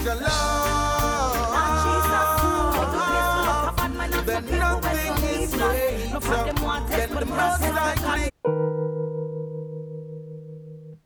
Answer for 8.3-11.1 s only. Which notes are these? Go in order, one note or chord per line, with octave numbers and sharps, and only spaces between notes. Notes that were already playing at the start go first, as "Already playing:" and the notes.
D#3 A#4 B4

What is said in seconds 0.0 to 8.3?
your love. Then nothing is greater than the most likely